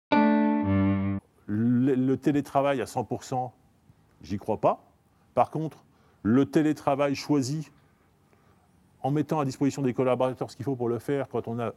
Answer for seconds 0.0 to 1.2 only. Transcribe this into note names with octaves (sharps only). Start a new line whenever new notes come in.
A3 D4
G2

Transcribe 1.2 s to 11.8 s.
le, le télétravail à 100%, j'y crois pas. Par contre, le télétravail choisi en mettant à disposition des collaborateurs ce qu'il faut pour le faire, quand on a